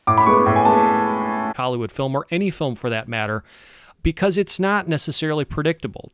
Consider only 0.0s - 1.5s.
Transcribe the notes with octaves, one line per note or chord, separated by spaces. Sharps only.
A2 D6
B5
G#3 B3 C#6
A2
G#5
G#3 B3 A5